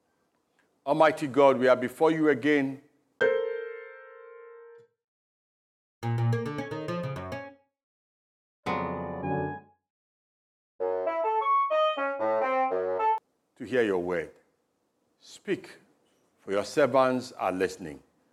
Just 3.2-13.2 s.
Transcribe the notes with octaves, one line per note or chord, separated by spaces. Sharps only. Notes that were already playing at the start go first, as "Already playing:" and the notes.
A4 A#4 C5 G6
A#2
A#2
A#3
D3
C#4
D#3
F3
C#3
F#2
C#4
F2 C#3 F#3 G#3 B3 D5
F#2 D3 G#5
F#2
E4
A4
C#6
D#5
C#4
A2
C4
F#2
A4